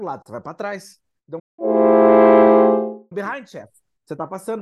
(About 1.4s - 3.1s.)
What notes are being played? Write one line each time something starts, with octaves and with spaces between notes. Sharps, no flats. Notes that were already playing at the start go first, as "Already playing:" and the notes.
A3 E4 F4 G4 G#4 C5